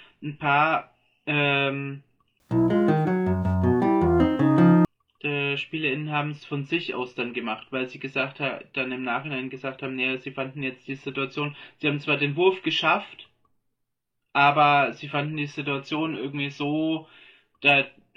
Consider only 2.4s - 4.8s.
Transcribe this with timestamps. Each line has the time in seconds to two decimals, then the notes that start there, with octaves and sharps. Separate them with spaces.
2.51 B1 E4
2.70 G#3 F4
2.88 D#3
3.07 F#3
3.26 F#2
3.45 F#2
3.63 B2 F#4
3.82 G3 E4
4.01 E2 F4
4.20 C4 D#4
4.39 C#3 D#4
4.58 F3